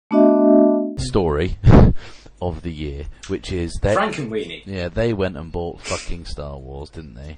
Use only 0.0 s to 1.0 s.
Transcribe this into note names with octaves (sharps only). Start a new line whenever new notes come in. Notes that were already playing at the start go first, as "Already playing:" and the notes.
A3 B3 D4 F#4 D#5 E5